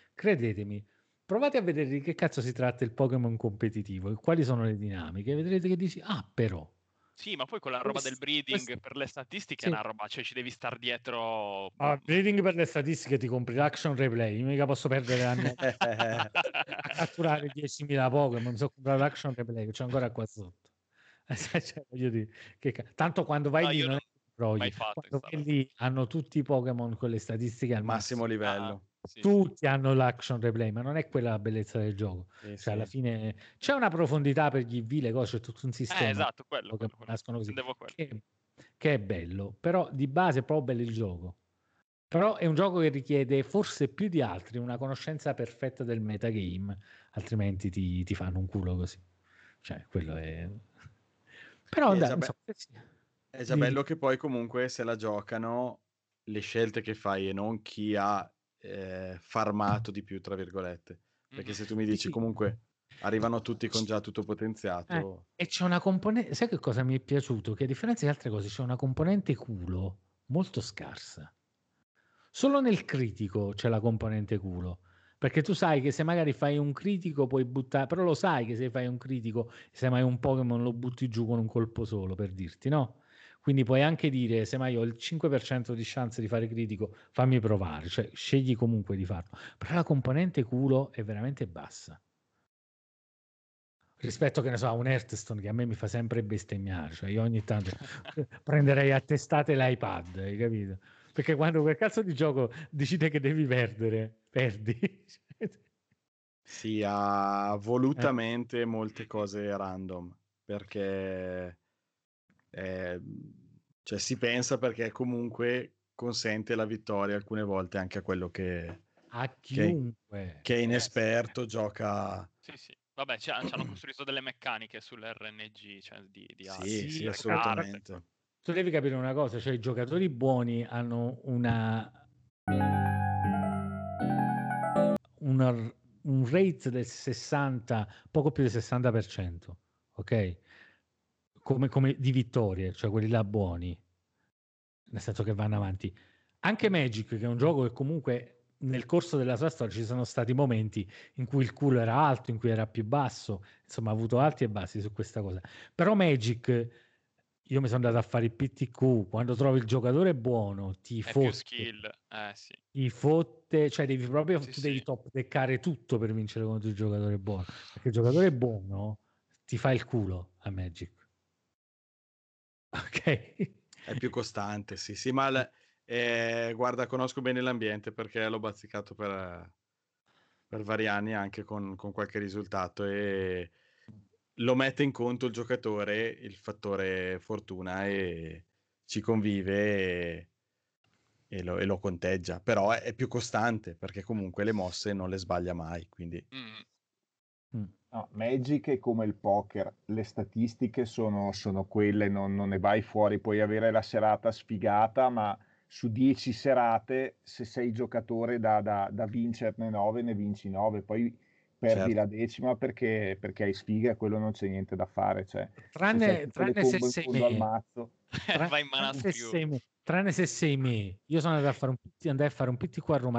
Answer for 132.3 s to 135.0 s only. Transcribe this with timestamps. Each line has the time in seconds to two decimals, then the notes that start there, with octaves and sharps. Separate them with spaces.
132.48 G2 D3 G3 C4 F#5
132.60 G#5
132.73 G5
132.86 G#5
133.24 F#2 D3 G3 G5
133.33 F5
133.43 E5
133.52 F5
134.00 C3 F3 G#3 B3 D4 F#5
134.10 G5
134.19 G#5
134.29 F#5
134.38 G5
134.50 F#5
134.63 E5
134.76 E3 G#3 C4 D5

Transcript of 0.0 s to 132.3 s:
Credetemi, provate a vedere di che cazzo si tratta il Pokémon competitivo e quali sono le dinamiche. Vedrete che dici, ah, però. Sì, ma poi quella roba del breeding questo- per le statistiche Sì. è una roba, cioè ci devi star dietro. Ah, reading per le statistiche ti compri l'action replay. Io mica posso perdere anni a catturare 10.000 Pokémon. Mi sono comprato l'action replay che c'è ancora qua sotto. Cioè, dire, che tanto quando vai No, lì non vai lì hanno tutti i Pokémon con le statistiche al Massimo livello. Sì, tutti hanno l'action replay, ma non è quella la bellezza del gioco. Sì, Cioè, sì. alla fine c'è una profondità per gli V, le cose, c'è tutto un sistema. Eh, esatto, quello, che quello, quello. nascono così, che, che è bello, però di base è proprio bello il gioco. Però è un gioco che richiede forse più di altri una conoscenza perfetta del metagame, altrimenti ti, ti fanno un culo così. Cioè, quello è... Però È dai, È già Di- bello che poi comunque se la giocano le scelte che fai e non chi ha eh, farmato di più, tra virgolette. Perché se tu mi dici comunque arrivano tutti con già tutto potenziato, Eh, e c'è una componente, sai che cosa mi è piaciuto? Che a differenza di altre cose c'è una componente culo molto scarsa. Solo nel critico c'è la componente culo. Perché tu sai che se magari fai un critico puoi buttare, però lo sai che se fai un critico, se mai un Pokémon lo butti giù con un colpo solo, per dirti, no? Quindi puoi anche dire, se mai ho il 5% di chance di fare critico, fammi provare, cioè scegli comunque di farlo. Però la componente culo è veramente bassa rispetto che ne so a un Hearthstone che a me mi fa sempre bestemmiare cioè io ogni tanto prenderei a testate l'iPad hai capito perché quando quel cazzo di gioco decide che devi perdere perdi si ha volutamente Eh. molte cose random perché eh, cioè, si pensa perché comunque consente la vittoria alcune volte anche a quello che, a chiunque. che è inesperto gioca Sì, sì. Vabbè, ci ha- ci hanno costruito delle meccaniche sull'RNG, cioè di, di sì, sì, assolutamente. Tu devi capire una cosa cioè i giocatori buoni hanno una,